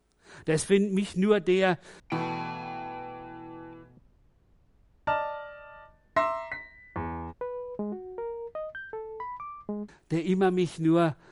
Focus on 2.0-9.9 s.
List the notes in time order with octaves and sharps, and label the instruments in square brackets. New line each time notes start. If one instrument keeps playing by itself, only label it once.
[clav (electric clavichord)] B2 A3 [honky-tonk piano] E3 [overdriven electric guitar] G5 A5
[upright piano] D5 D#5 A5 F6
E5 A#5 C6 D6 A#6
B6
E2
[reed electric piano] B4
G#3
F#4
A#4
D#5
G6
A4
B5
D6
G#3